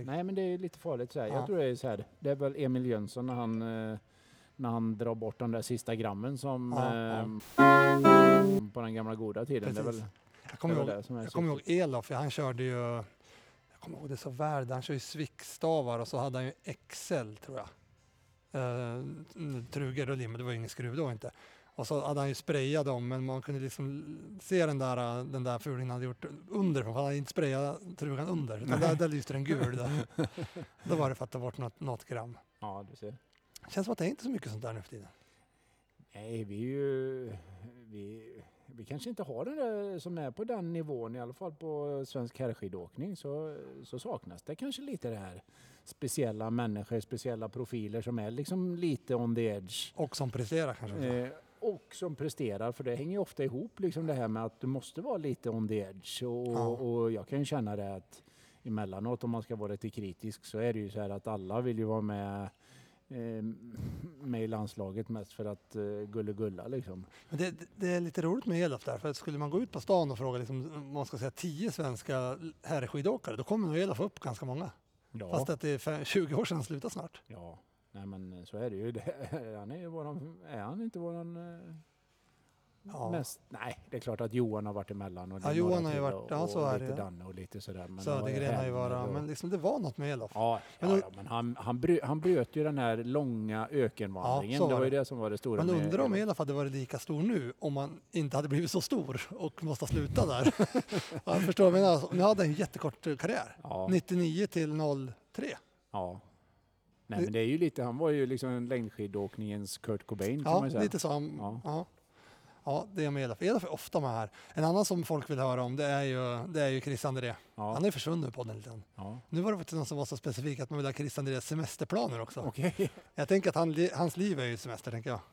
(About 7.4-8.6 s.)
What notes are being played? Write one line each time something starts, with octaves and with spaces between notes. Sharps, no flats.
C#3 C#4 F4
G3 C4 E4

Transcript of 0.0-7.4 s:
Nej, men det är lite farligt så här. Ja. Jag tror det är så här. Det är väl Emil Jönsson när han, eh, när han drar bort de där sista grammen som Ja, ja.